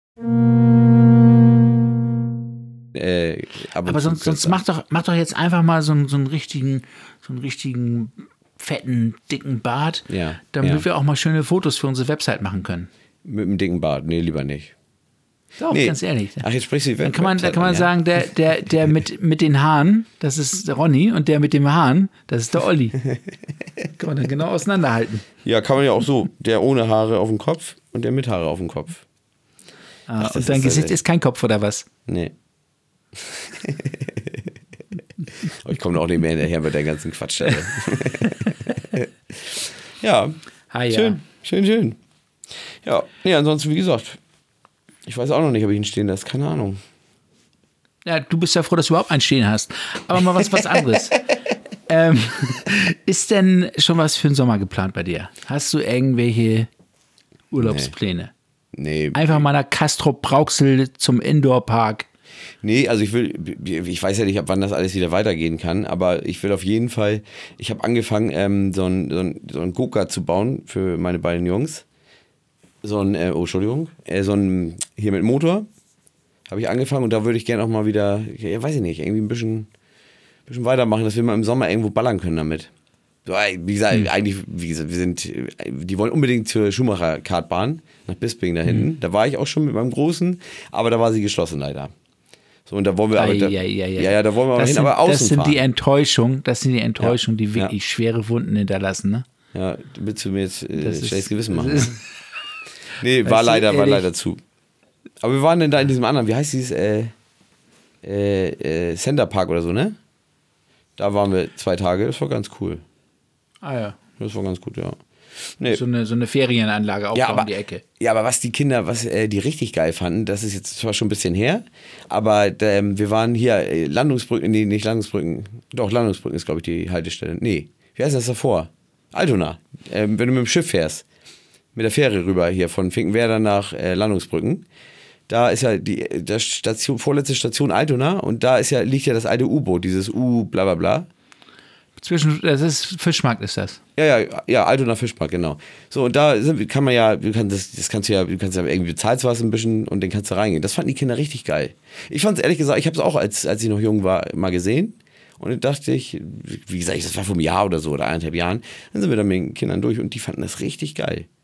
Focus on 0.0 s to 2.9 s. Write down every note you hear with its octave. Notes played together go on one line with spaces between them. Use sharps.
B2 A#3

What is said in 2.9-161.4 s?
Äh, ab Aber sonst, sonst mach doch, mach doch jetzt einfach mal so, einen- so einen richtigen, so einen richtigen fetten, dicken Bart, Ja, damit ja. wir auch mal schöne Fotos für unsere Website machen können. Mit dem dicken Bart. Nee, lieber nicht. Doch, Nee. ganz ehrlich. Ach, jetzt sprichst du die Dann kann man, da kann man an, ja? sagen, der, der, der mit, mit den Haaren, das ist der Ronny und der mit dem Haaren, das ist der Olli. kann man dann genau auseinanderhalten. Ja, kann man ja auch so. Der ohne Haare auf dem Kopf und der mit Haare auf dem Kopf. Ah, das und dein ist Gesicht also- ist kein Kopf oder was? Nee. Aber ich komme auch nicht mehr hinterher mit der ganzen Quatsch. Ja. Ah, ja. Schön, schön, schön. Ja, nee, ansonsten, wie gesagt, ich weiß auch noch nicht, ob ich ihn stehen lasse. Keine Ahnung. Ja, du bist ja froh, dass du überhaupt einen stehen hast. Aber mal was, was anderes. ähm, ist denn schon was für den Sommer geplant bei dir? Hast du irgendwelche Urlaubspläne? Nee, Einfach mal nach Castrop Brauxel zum Indoor-Park. nee, also ich will, ich weiß ja nicht, ab wann das alles wieder weitergehen kann, aber ich will auf jeden Fall, ich habe angefangen, ähm, so ein, so ein, so ein Go-Kart zu bauen für meine beiden Jungs. So ein, äh, oh, Entschuldigung, äh, so ein, hier mit Motor habe ich angefangen und da würde ich gerne auch mal wieder, ja, weiß ich nicht, irgendwie ein bisschen, bisschen weitermachen, dass wir mal im Sommer irgendwo ballern können damit. So, wie gesagt, Hm. eigentlich, wie gesagt, wir sind, äh, die wollen unbedingt zur Schumacher-Kartbahn nach Bisping da hinten. Hm. Da war ich auch schon mit meinem Großen, aber da war sie geschlossen leider. So, und da wollen wir aber, da, ei, ei. ja, ja, da wollen wir aber das hin, sind, aber außen Das sind fahren. die Enttäuschungen, das sind die Enttäuschungen, die Ja. wirklich schwere Wunden hinterlassen, ne? ja, willst du mir jetzt äh, schlechtes Gewissen machen? nee, war leider, war leider zu. Aber wir waren denn da in diesem anderen, wie heißt dieses, äh, äh, äh, Center Park oder so, ne? Da waren wir zwei Tage, das war ganz cool. Ah ja. Das war ganz gut, ja. Nee. So eine, so eine Ferienanlage auch ja, aber, um die Ecke. ja, aber was die Kinder, was äh, die richtig geil fanden, das ist jetzt zwar schon ein bisschen her, aber ähm, wir waren hier äh, Landungsbrücken, nee, nicht Landungsbrücken, doch Landungsbrücken ist glaube ich die Haltestelle. Nee, wie heißt das davor? Altona. Ähm, wenn du mit dem Schiff fährst, mit der Fähre rüber hier von Finkenwerder nach äh, Landungsbrücken, da ist ja die das Station, vorletzte Station Altona und da ist ja, liegt ja das alte U-Boot, dieses U bla bla bla. Zwischen, das ist Fischmarkt ist das. Ja, ja, ja, Altona Fischmarkt, genau. So, und da sind, kann man ja, du kannst, das, das kannst du ja, du kannst ja irgendwie bezahlst was ein bisschen und dann kannst du reingehen. Das fanden die Kinder richtig geil. Ich fand es ehrlich gesagt, ich habe es auch, als, als ich noch jung war, mal gesehen. Und dann dachte ich, wie gesagt, das war vor einem Jahr oder so oder eineinhalb Jahren, dann sind wir da mit den Kindern durch und die fanden das richtig geil.